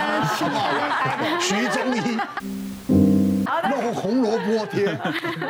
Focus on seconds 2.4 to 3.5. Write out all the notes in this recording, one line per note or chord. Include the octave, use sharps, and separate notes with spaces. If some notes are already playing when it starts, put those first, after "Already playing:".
Already playing: G3 C4
G2 D#3 G3 C4